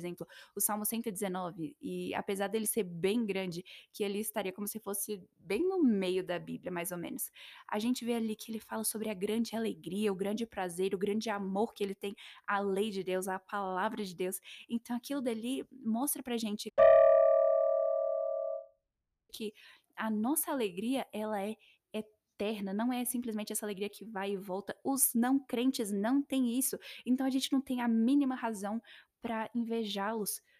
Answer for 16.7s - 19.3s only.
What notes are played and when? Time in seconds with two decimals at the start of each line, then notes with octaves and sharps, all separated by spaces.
16.78 C#5 D#5 E5 D6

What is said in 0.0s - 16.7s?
exemplo, o Salmo 119, e apesar dele ser bem grande, que ele estaria como se fosse bem no meio da Bíblia, mais ou menos, a gente vê ali que ele fala sobre a grande alegria, o grande prazer, o grande amor que ele tem à lei de Deus, à palavra de Deus. Então aquilo dali mostra pra gente